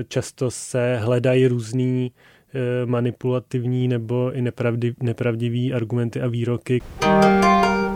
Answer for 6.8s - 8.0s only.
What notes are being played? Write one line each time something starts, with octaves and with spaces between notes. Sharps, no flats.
D#3 G3 G4
A#3
F4
A#4